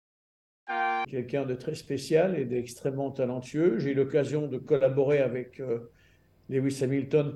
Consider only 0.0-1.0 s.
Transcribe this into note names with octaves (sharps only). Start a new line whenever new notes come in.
A#3 F4 G5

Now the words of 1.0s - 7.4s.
quelqu'un de très spécial et d'extrêmement talentueux. J'ai eu l'occasion de collaborer avec Lewis Hamilton